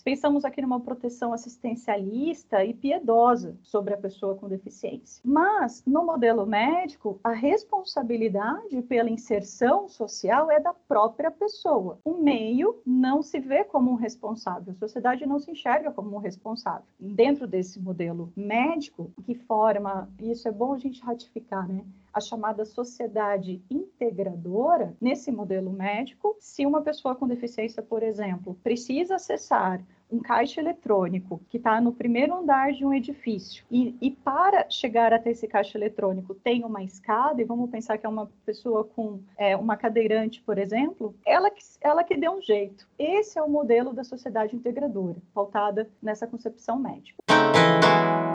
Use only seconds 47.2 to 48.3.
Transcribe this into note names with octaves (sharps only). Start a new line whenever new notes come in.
C#3 A3 C4 D#4 F#5 G5
E3 F3 E4 B4 D#5
E3 F#3 G#3 B3 E4 F#4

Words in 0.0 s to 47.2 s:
Pensamos aqui numa proteção assistencialista e piedosa sobre a pessoa com deficiência. Mas, no modelo médico, a responsabilidade pela inserção social é da própria pessoa. O meio não se vê como um responsável, a sociedade não se enxerga como um responsável. Dentro desse modelo médico, que forma, isso é bom a gente ratificar, né? A chamada sociedade integradora, nesse modelo médico, se uma pessoa com deficiência, por exemplo, precisa acessar um caixa eletrônico que está no primeiro andar de um edifício e, e, para chegar até esse caixa eletrônico tem uma escada e vamos pensar que é uma pessoa com é, uma cadeirante, por exemplo, ela que, ela que deu um jeito. Esse é o modelo da sociedade integradora, pautada nessa concepção médica.